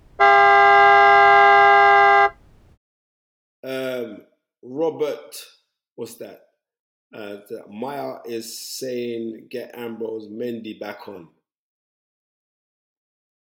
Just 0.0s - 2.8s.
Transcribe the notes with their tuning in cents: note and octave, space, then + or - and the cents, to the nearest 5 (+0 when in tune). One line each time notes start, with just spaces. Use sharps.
G4 +45 F5 -40 C6 +0